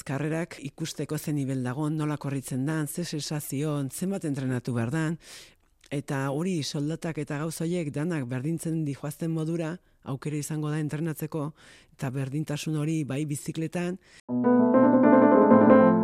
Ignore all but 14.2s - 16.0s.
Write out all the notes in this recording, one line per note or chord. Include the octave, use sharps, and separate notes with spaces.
B2
A3 B3
A3
B2 C4
D4
B2 C4
A3 D4
C4
A3 D4
G#3 C4
D4
A2 C4
D4
A2 C4
F3